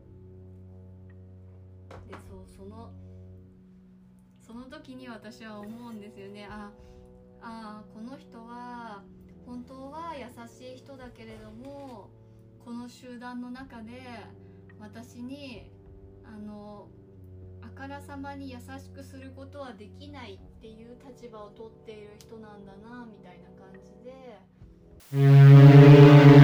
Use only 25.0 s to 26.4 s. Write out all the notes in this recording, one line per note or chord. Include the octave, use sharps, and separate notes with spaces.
C#3
D3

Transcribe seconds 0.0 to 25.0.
でそうそのその時に私は思うんですよね。ああこの人は本当は優しい人だけれどもこの集団の中で私にあのあからさまに優しくすることはできないっていう立場を取っている人なんだなみたいな感じで